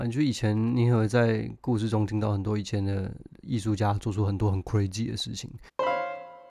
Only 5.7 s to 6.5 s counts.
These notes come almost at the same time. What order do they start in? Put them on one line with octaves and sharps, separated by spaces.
C5 B5 F5 C#5